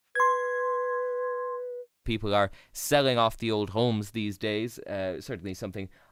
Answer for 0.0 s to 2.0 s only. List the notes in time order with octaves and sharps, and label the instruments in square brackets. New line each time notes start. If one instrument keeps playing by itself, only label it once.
[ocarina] B4 [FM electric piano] C6 G#6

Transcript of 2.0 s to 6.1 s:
people are selling off the old homes these days. Uh, certainly something